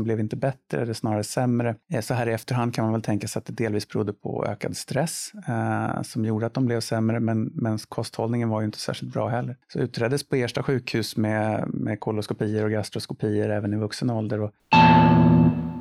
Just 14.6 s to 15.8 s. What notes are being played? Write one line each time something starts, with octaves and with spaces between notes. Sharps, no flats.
E2 A#2 A5